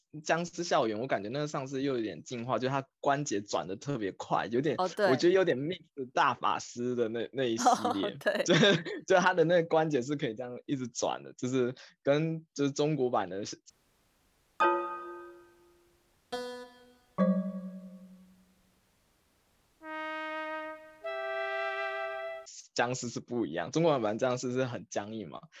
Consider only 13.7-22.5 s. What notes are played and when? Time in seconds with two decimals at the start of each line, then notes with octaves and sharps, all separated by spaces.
14.60 F4 B4 C#5 A5 D#6
16.33 B3
17.18 F#3 G3 C5 D#5
19.83 D#4
21.04 G4 E5